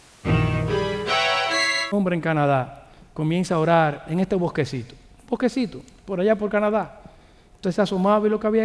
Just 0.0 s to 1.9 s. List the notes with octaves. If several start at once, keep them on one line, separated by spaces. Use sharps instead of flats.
A#1 F#2 D#3 E3
G3 G#4 B5
B4 C#5 E5 F#5 G5 A#5
E4 C#5 B6 C7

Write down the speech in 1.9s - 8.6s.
hombre en Canadá comienza a orar en este bosquecito, bosquecito, por allá por Canadá. Entonces se asomaba y lo que había